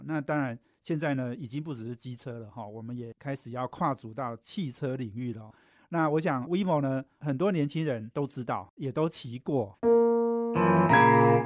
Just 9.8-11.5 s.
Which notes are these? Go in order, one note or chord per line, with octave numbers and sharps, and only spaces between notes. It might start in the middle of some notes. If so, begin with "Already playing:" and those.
A#3
F#2 E3 F3
A#2 C#3 A#3 A#5 B5 G#6